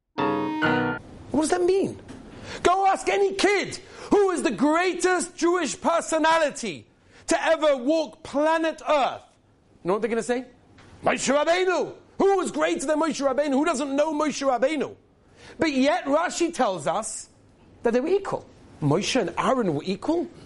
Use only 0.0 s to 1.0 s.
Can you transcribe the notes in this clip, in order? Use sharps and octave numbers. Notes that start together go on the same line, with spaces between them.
G1 C#3 D#4 A5
B1 D#3 B3 F6 F#6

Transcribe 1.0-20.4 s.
What does that mean? Go ask any kid who is the greatest Jewish personality to ever walk planet Earth. Know what they're going to say? Moshe Rabbeinu. Who was greater than Moshe Rabbeinu? Who doesn't know Moshe Rabbeinu? But yet Rashi tells us that they were equal. Moshe and Aaron were equal.